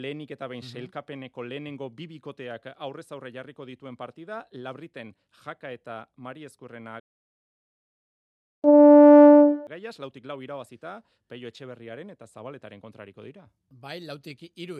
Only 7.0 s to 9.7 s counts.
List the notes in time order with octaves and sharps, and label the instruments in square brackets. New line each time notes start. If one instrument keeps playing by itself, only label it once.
[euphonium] D4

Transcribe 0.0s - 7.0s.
lehenik eta behin mm lehenengo bibikoteak aurrez aurre jarriko dituen partida, labriten jaka eta Mari Ezkurrena